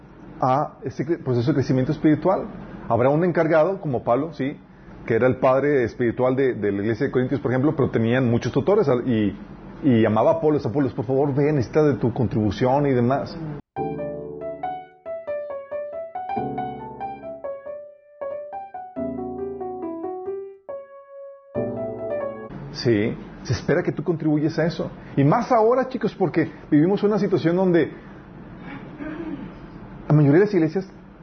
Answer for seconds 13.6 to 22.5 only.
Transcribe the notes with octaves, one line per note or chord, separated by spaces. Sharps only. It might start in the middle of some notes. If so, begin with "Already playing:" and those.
D2 C#3 E3 A3 G5
D5
E5
F#5
E5
D5
C#5
D5
E5
F#5
G5
C#2 B2 A3 F#5
F#5
A5
G5
E5
C#5
D5
C#5
D5
G5
F#5
E2 C#3 G3 B3 E5
F#4
G4
F#4
E4
F#4
G4
C#5
B1 A2 G3 B3 D5
E5
E5
D5
C#5